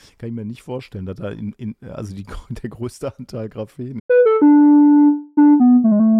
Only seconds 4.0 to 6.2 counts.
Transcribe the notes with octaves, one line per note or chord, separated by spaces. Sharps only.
B4
A4
D4
D4
B3
A3
G#3
A3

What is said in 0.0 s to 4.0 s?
Kann ich mir nicht vorstellen, dass da in, in also die, der größte Anteil Graphen